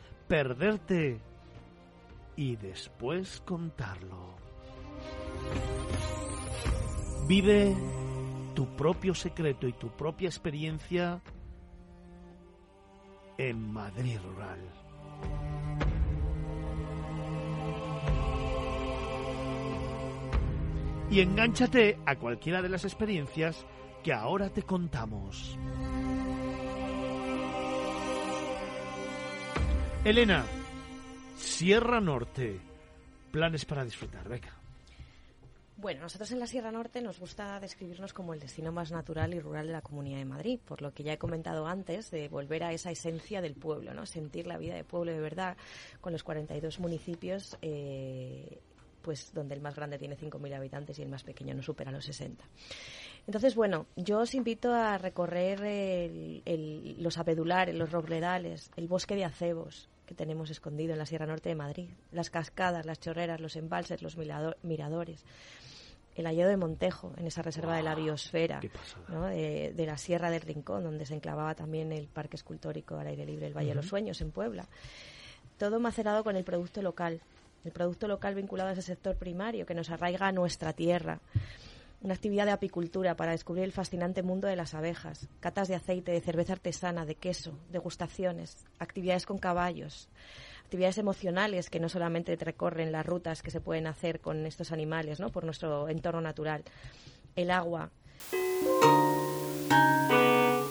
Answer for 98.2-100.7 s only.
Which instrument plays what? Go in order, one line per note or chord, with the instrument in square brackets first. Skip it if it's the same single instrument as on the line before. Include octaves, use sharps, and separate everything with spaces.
[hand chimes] F#4 A4
[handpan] D#4 C5
[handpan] D3 D4 F4 [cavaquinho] A#4 D#6
[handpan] C#3 [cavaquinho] D#4 G#5
[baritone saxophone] B3 [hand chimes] G#4 A4 D6